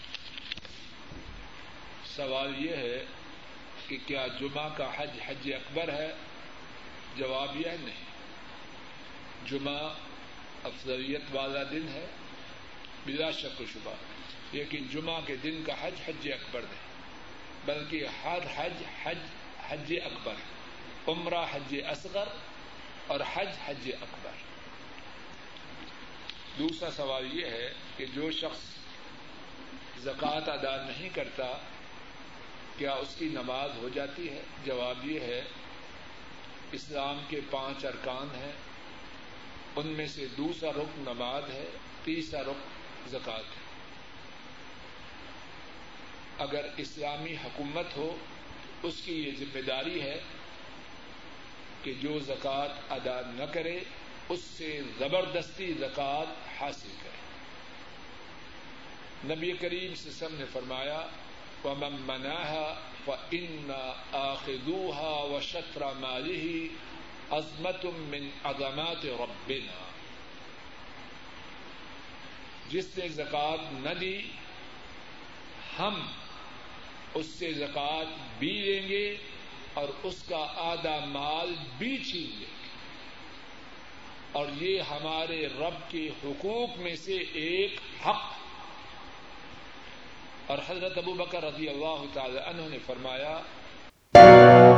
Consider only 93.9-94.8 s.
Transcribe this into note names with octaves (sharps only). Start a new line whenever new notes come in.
B2 F#3 D5 F5